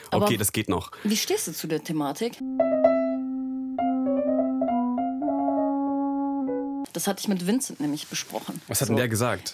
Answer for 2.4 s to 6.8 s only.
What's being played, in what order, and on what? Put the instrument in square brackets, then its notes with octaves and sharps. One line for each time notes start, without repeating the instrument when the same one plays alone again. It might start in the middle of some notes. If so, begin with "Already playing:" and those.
Already playing: [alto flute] C4
[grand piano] E5
D#5
E5
[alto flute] C4 [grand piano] F5
[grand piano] C#5
D5
[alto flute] C4 [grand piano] D#5
[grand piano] E5
E5
[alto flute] B3 [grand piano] F5
[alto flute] C4 [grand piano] F5
[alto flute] D4 [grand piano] F5
[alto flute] C#4 [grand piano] E5
[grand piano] F5
E5
D#5
C#5
[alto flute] C4
[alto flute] C#4 [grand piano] B4